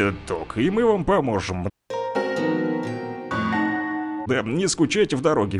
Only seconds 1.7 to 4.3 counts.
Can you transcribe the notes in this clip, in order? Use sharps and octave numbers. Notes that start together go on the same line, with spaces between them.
A#4 C5 F5 A#5
G#3 C4 F#4 A#4
D#3 F3 B3
A#2 F#3 G5
F2 A2 C#5 C#6 F#6
D#4 F#5 A5 A#6